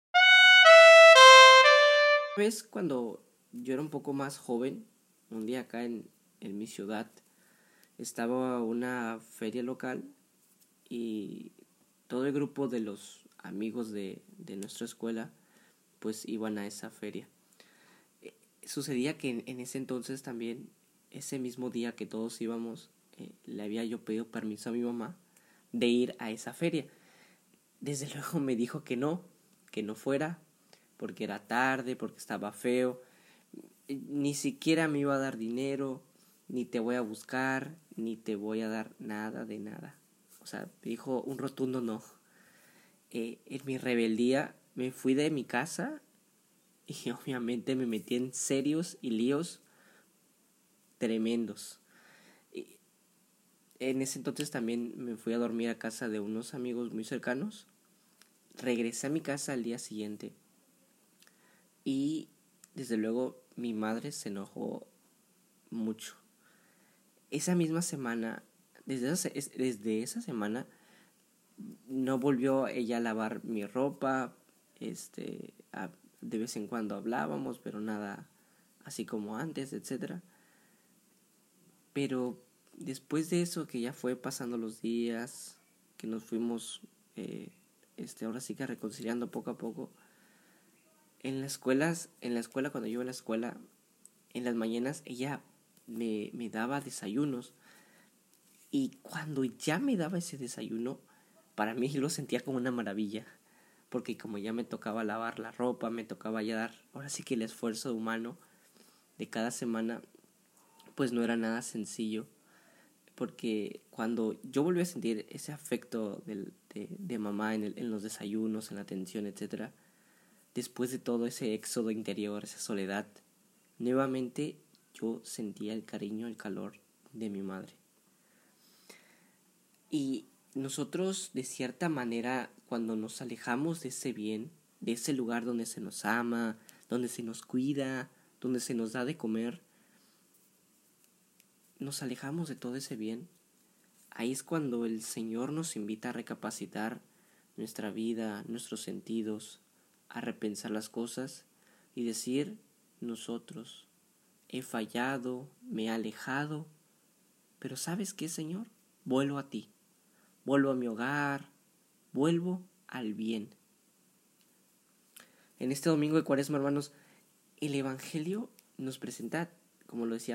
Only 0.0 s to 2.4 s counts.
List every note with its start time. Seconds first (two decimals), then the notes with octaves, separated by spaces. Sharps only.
0.15 F#5
0.65 E5
1.15 C5
1.64 D5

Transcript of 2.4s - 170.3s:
vez cuando yo era un poco más joven, un día acá en, en mi ciudad, estaba una feria local y todo el grupo de los amigos de, de nuestra escuela pues iban a esa feria. Eh, sucedía que en ese entonces también ese mismo día que todos íbamos, eh, le había yo pedido permiso a mi mamá de ir a esa feria. Desde luego me dijo que no, que no fuera, porque era tarde, porque estaba feo, ni siquiera me iba a dar dinero, ni te voy a buscar, ni te voy a dar nada de nada. O sea, dijo un rotundo no. Eh, en mi rebeldía me fui de mi casa y obviamente me metí en serios y líos tremendos. En ese entonces también me fui a dormir a casa de unos amigos muy cercanos. Regresé a mi casa al día siguiente. Y desde luego mi madre se enojó mucho. Esa misma semana, desde esa, desde esa semana, no volvió ella a lavar mi ropa. Este, de vez en cuando hablábamos, pero nada así como antes, etcétera. Pero después de eso, que ya fue pasando los días, que nos fuimos, eh, este, ahora sí que reconciliando poco a poco, en las escuelas, en la escuela, cuando yo iba a la escuela, en las mañanas, ella me, me daba desayunos. Y cuando ya me daba ese desayuno, para mí lo sentía como una maravilla. Porque como ya me tocaba lavar la ropa, me tocaba ya dar, ahora sí que el esfuerzo humano de cada semana, pues no era nada sencillo, porque cuando yo volví a sentir ese afecto de, de, mamá en, el, en los desayunos, en la atención, etc., después de todo ese éxodo interior, esa soledad, nuevamente yo sentía el cariño, el calor de mi madre. Y nosotros, de cierta manera, cuando nos alejamos de ese bien, de ese lugar donde se nos ama, donde se nos cuida, donde se nos da de comer, nos alejamos de todo ese bien, ahí es cuando el Señor nos invita a recapacitar nuestra vida, nuestros sentidos, a repensar las cosas y decir nosotros, he fallado, me he alejado, pero ¿sabes qué, Señor? Vuelvo a ti, vuelvo a mi hogar, vuelvo al bien. En este domingo de Cuaresma, hermanos, el Evangelio nos presenta como lo decía